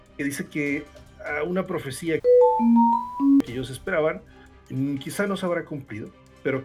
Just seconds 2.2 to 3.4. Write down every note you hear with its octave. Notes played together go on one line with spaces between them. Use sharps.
B4
A5
A#3
A#5
B5
C#4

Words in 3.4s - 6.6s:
que ellos esperaban mm, quizá no se habrá cumplido, pero